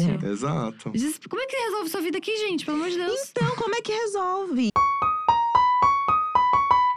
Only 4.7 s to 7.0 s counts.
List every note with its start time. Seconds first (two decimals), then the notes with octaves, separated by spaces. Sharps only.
4.76 C#6
5.02 D#6
5.28 A#5
5.55 B5
5.82 C#6
6.08 D#6
6.35 B5
6.53 C#6
6.71 B5